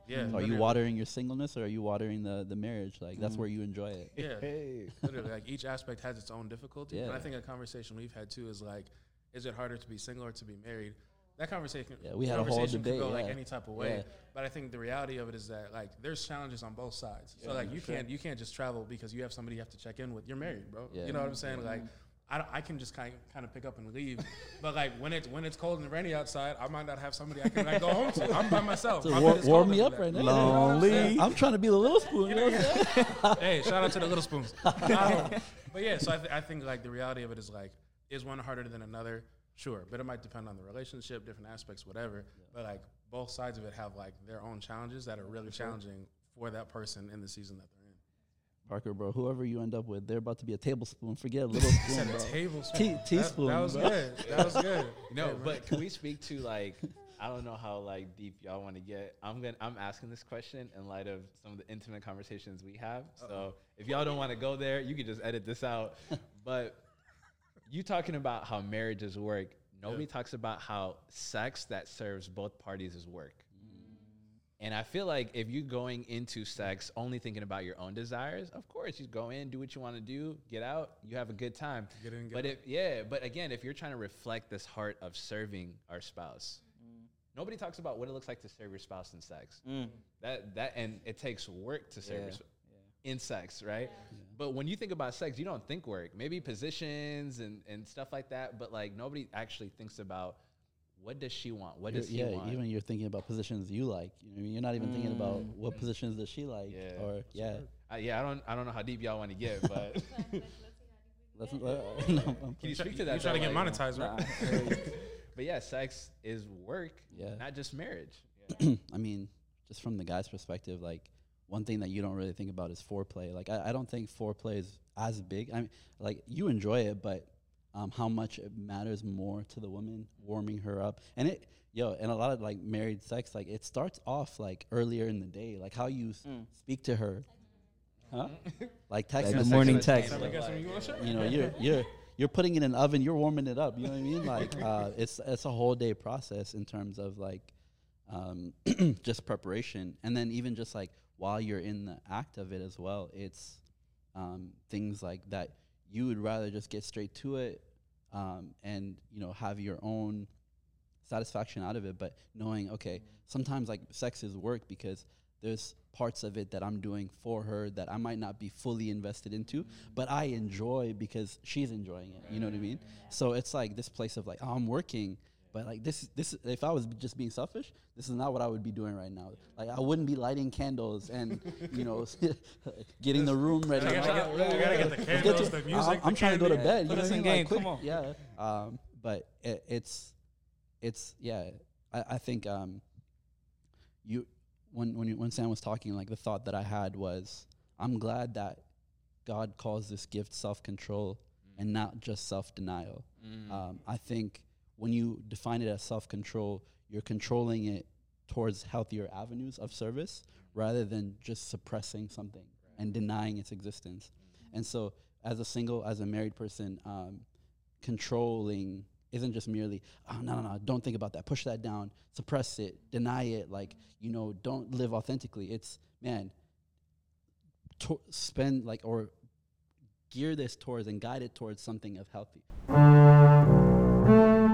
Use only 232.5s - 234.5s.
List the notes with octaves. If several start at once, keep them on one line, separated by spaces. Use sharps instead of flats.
D3
B1
A3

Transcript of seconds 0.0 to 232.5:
Yeah, So are you watering your singleness or are you watering the the marriage? Like Mm. that's where you enjoy it. Yeah, Hey. literally, like each aspect has its own difficulty. And I think a conversation we've had too is like, is it harder to be single or to be married? That conversation, Yeah, we had a whole conversation could debate, go like any type of way. Yeah. But I think the reality of it is that like there's challenges on both sides. So like you can't you can't just travel because you have somebody you have to check in with. You're married, bro. Yeah. You know what I'm saying? Like. I, I can just kind kind of pick up and leave, but like when it's when it's cold and rainy outside, I might not have somebody I can like go home to. I'm by myself. So My war- warm me up right now. You know I'm? I'm trying to be the little spoon. You know what I'm saying? hey, shout out to the little spoons. Um, but yeah, so I, th- I think like the reality of it is like, is one harder than another? Sure, but it might depend on the relationship, different aspects, whatever. But like both sides of it have like their own challenges that are really challenging for that person in the season that they're in. Parker, bro, whoever you end up with, they're about to be a tablespoon. Forget a little spoon, Said bro. a tablespoon. Tea- That- teaspoon, That, was bro. good. That was good. No, Hey, bro. but can we speak to like I don't know how like deep y'all want to get. I'm gonna I'm asking this question in light of some of the intimate conversations we have. So if y'all don't want to go there, you can just edit this out. but you talking about how marriages work. Nobody talks about how sex that serves both parties is work. And I feel like if you're going into sex only thinking about your own desires, of course you go in, do what you want to do, get out, you have a good time. Get in, get but out. if yeah, but again, if you're trying to reflect this heart of serving our spouse, mm. nobody talks about what it looks like to serve your spouse in sex. Mm. That that and it takes work to serve Yeah. your sp- in sex, right? But when you think about sex, you don't think work. Maybe positions and, and stuff like that, but like nobody actually thinks about what does she want? What does he yeah, want? even you're thinking about positions you like. You know, you're not even thinking about Mm. what positions does she like, Yeah. or yeah. Uh, yeah, I don't I don't know how deep y'all want to get, but Let's, uh, no, I'm- can you speak to that? you trying to get Like, monetized, right? But yeah, sex is work, Yeah. not just marriage. I mean, just from the guy's perspective, like one thing that you don't really think about is foreplay. Like I, I don't think foreplay is as big. I mean, like you enjoy it, but um, how much it matters more to the woman, warming her up, and it, yo, and a lot of like married sex, like it starts off like earlier in the day, like how you s- speak to her, huh? like text Like the morning text. Sound like I you want to share? you know, you're you're you're putting it in an oven, you're warming it up. You know what I mean? Like uh, it's it's a whole day process in terms of like um, just preparation, and then even just like while you're in the act of it as well, it's um, things like that you would rather just get straight to it um, and you know have your own satisfaction out of it but knowing okay sometimes like sex is work because there's parts of it that i'm doing for her that i might not be fully invested into but i enjoy because she's enjoying it. You know what i mean? So it's like this place of like oh, i'm working but like this this if i was just being selfish this is not what i would be doing right now like i wouldn't be lighting candles and you know getting the room ready We gotta get- we gotta get the Let's candles, to- the I'm- music, I'm, the trying to go to candy. bed. Put you know us what in mean? Like, quick- come on. Yeah. Um, but it, it's it's yeah. I, I think um, you when when you, when Sam was talking, like the thought that I had was, I'm glad that God calls this gift self control and not just self denial. Um, I think when you define it as self control, you're controlling it towards healthier avenues of service rather than just suppressing something and denying its existence. And so, as a single, as a married person, um, controlling isn't just merely, oh, no, no, no, don't think about that. Push that down, suppress it, deny it. Like, you know, don't live authentically. It's, man, to spend like, or gear this towards and guide it towards something of healthy.